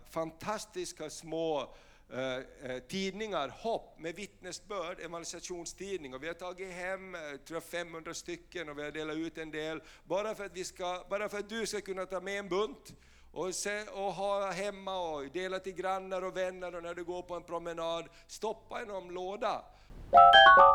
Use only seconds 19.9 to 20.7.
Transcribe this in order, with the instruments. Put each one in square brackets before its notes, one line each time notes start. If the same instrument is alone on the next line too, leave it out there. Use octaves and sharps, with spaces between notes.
[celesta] C#5 F5 G5 E6
E5 G5 G6 G#6 G7
C#6 F#6
C#5 F#5 G5 A5 D6 D#6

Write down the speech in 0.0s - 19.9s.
fantastiska små eh, eh, tidningar, Hopp, med vittnesbörd, evangelisationstidning. Och vi har tagit hem tror jag, 500 stycken och vi har delat ut en del, bara för att, vi ska, bara för att du ska kunna ta med en bunt och, se, och ha hemma och dela till grannar och vänner och när du går på en promenad, stoppa i någon låda.